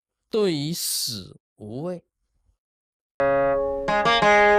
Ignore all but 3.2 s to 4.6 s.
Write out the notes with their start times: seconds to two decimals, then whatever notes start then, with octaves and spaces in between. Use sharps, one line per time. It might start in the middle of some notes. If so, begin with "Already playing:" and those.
Already playing: C#3
3.88 G#3
4.05 A#3
4.22 G#3